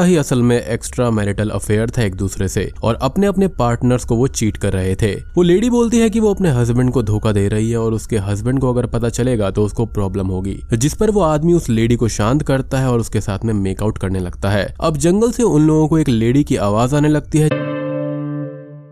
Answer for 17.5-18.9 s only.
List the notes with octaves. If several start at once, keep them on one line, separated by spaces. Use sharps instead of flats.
D3 C5 D5